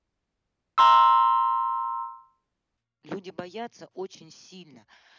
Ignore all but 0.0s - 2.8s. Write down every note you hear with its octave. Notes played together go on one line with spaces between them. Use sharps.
A#5 C6 E6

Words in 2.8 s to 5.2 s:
Люди боятся очень сильно.